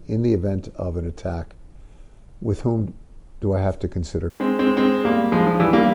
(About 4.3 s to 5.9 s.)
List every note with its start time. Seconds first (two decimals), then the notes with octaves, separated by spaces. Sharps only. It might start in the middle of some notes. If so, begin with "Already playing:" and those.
4.40 G#3 C4
4.59 G#3 C4
4.77 G#3 C4
5.04 G3 A#3
5.32 F3 G#3
5.47 F3
5.60 E3 G3
5.73 G3 A#3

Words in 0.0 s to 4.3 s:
in the event of an attack. With whom do I have to consider